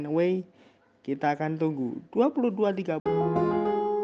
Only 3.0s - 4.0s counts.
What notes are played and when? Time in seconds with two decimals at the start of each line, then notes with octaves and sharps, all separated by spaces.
3.05 E3 G#4
3.21 F4
3.35 G#3 F4
3.51 G#4
3.65 G3 G#4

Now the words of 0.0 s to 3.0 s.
away kita akan tunggu 22.30